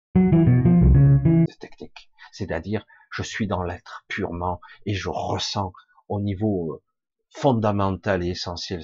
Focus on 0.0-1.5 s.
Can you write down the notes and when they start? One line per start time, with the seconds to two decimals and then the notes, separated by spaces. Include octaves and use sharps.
0.16 F#3
0.32 E3
0.47 B2
0.65 F3
0.81 C2
0.95 C#3
1.25 E3